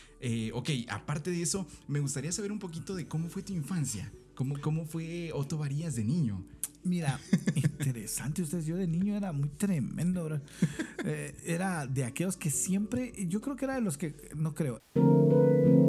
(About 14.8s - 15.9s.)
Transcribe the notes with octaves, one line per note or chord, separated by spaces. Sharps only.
D3 F3 A3 C4 A#4
B4
D3 F3 A3 C4